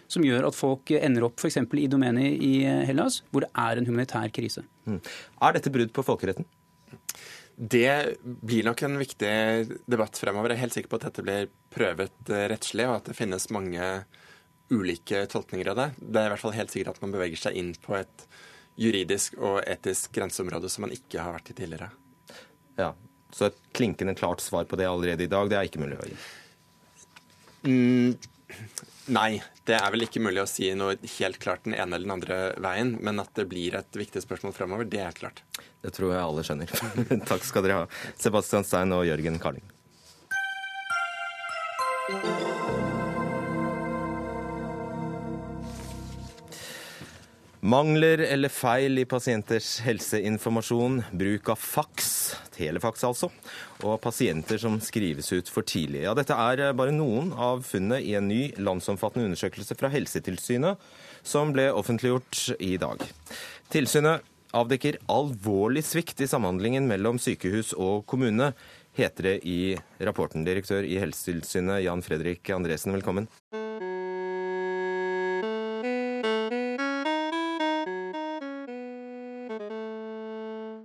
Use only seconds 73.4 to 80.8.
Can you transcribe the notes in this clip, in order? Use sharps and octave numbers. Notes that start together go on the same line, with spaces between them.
A3
F#3
A3
B3
A3
B3
C#4
D#4
E4
D#4
F#3
D#4
C#4
B3
A3
G#3
A3